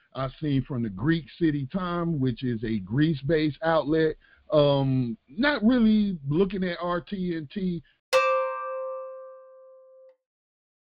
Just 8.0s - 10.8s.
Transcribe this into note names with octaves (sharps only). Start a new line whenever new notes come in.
C5 A#5 D6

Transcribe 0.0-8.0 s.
I've seen from the Greek City Time, which is a Greece-based outlet. Um, not really looking at RT&T